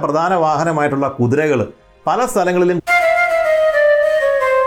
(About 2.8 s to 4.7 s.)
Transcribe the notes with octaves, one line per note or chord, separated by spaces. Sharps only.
F5
E5
F5
E5
D#5
D5
D#5
C#5
C5